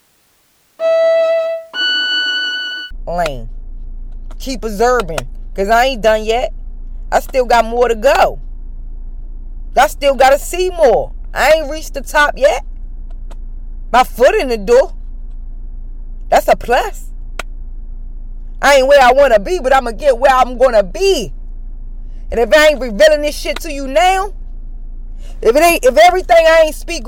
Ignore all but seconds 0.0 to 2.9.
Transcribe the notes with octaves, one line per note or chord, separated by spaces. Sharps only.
E5
F#6